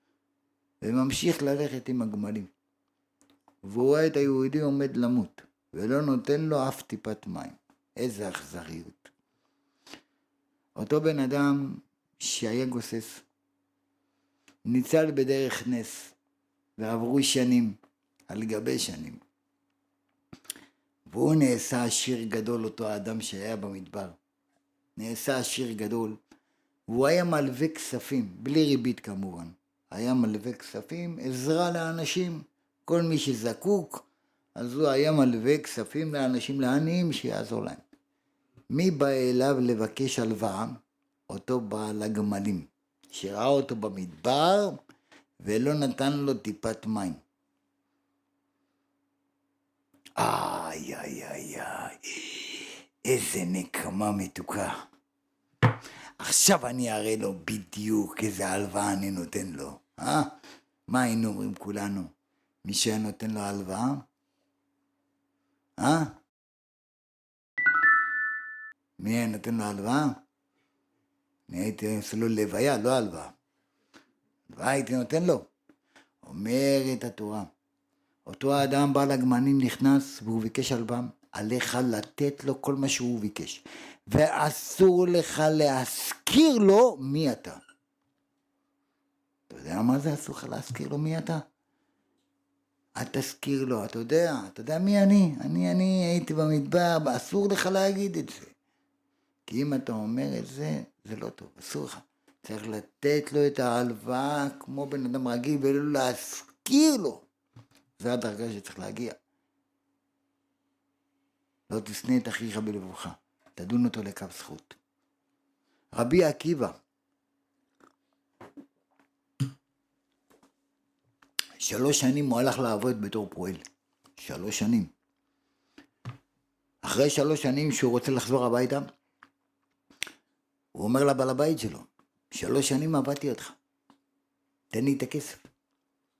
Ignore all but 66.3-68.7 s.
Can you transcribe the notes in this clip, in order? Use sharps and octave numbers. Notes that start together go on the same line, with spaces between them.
B6
F#6
E6
A6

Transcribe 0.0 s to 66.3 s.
וממשיך ללכת עם הגמלים. והוא רואה את היהודי עומד למות, ולא נותן לו אף טיפת מים. איזה אכזריות. אותו בן אדם שהיה גוסס, ניצל בדרך נס, ועברו שנים על גבי שנים. והוא נעשה עשיר גדול, אותו האדם שהיה במדבר. נעשה עשיר גדול, והוא היה מלווה כספים, בלי ריבית כמובן. היה מלווה כספים, עזרה לאנשים, כל מי שזקוק, אז הוא היה מלווה כספים לאנשים, לעניים, שיעזור להם. מי בא אליו לבקש הלוואה? אותו בעל הגמלים, שראה אותו במדבר ולא נתן לו טיפת מים. איי, איי, איי, איי, איזה נקמה מתוקה. עכשיו אני אראה לו בדיוק איזה הלוואה אני נותן לו, אה? מה היינו אומרים כולנו? מי שהיה נותן לו הלוואה? אה?